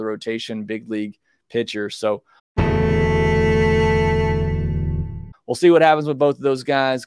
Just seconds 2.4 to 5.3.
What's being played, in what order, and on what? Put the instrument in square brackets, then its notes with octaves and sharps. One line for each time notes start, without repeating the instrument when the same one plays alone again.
[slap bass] D1 E2 C#3 [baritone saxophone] A3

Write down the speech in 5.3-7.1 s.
we'll see what happens with both of those guys.